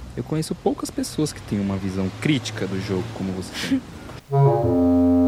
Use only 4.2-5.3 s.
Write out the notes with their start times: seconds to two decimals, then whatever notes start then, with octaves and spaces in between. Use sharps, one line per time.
4.30 C#3
4.47 A#2
4.63 F2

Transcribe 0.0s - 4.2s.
Eu conheço poucas pessoas que têm uma visão crítica do jogo como você tem.